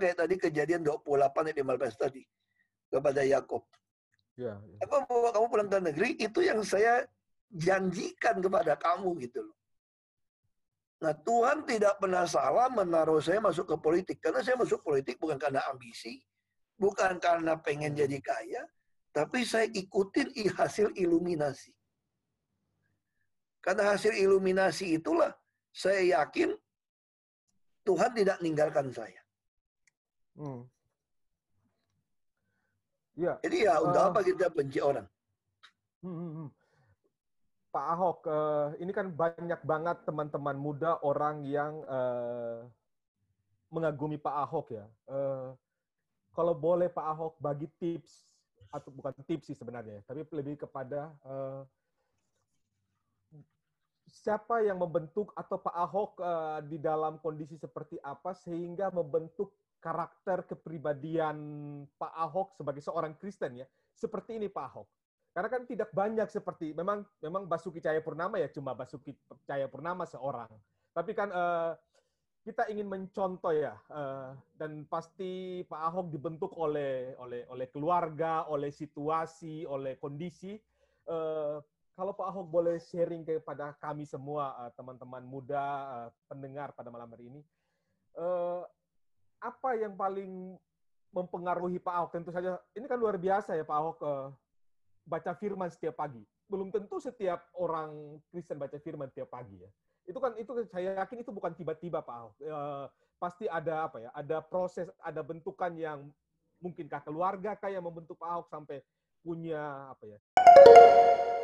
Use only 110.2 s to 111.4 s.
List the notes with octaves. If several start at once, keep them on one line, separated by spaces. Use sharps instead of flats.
F#5
F5
C#5
A#4
F5